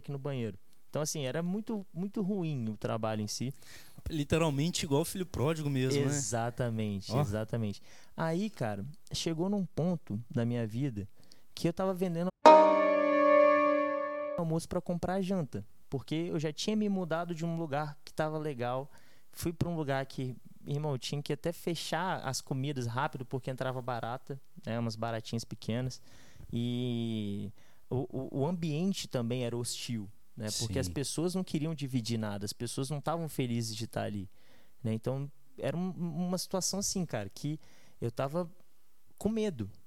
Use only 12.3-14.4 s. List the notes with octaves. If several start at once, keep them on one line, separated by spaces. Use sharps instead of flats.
G3 D4 D#4 C#5 D5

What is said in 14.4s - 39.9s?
almoço para comprar janta, porque eu já tinha me mudado de um lugar que tava legal, fui para um lugar que, irmão, tinha que até fechar as comidas rápido porque entrava barata, né, umas baratinhas pequenas, e o, o, o ambiente também era hostil, né, porque Sim. as pessoas não queriam dividir nada, as pessoas não estavam felizes de estar ali, né, então era um- uma situação assim, cara, que eu tava com medo,